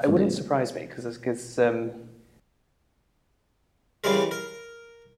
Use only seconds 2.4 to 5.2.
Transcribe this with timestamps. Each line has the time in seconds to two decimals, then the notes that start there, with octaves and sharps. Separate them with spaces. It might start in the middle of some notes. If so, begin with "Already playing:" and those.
4.04 C#3 E3 G3 G#3 A#4
4.31 A#4